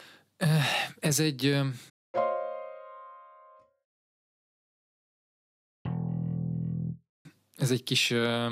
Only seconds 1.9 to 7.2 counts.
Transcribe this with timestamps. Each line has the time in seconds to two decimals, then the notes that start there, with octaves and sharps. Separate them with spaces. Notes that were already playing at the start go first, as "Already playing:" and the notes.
2.14 C5 C#5 D#5 F5 C6
5.85 E1